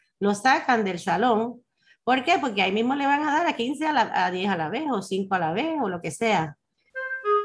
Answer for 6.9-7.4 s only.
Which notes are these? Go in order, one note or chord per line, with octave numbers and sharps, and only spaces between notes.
C5
G#4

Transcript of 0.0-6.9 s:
lo sacan del salón. ¿Por qué? Porque ahí mismo le van a dar a 15 a, la, a 10 a la vez o 5 a la vez o lo que sea.